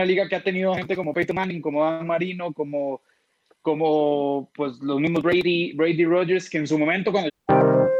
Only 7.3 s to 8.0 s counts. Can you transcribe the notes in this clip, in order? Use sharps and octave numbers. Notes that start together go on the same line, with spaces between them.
C3 D#3 G3 G5
A#4
C5